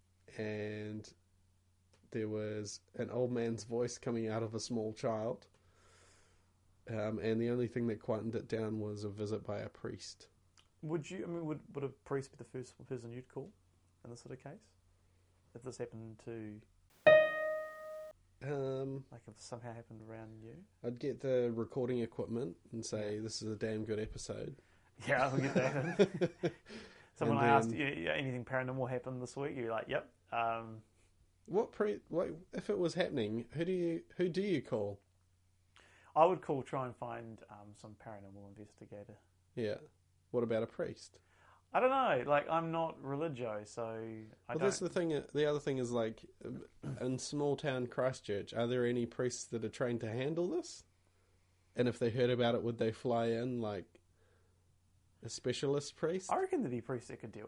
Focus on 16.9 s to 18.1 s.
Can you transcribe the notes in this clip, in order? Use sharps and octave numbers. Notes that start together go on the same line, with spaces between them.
D#5